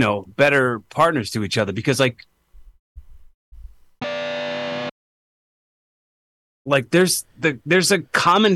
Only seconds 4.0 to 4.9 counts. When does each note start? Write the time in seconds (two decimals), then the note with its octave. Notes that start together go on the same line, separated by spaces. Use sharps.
4.02 B3 D5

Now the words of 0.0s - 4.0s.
know, better partners to each other because like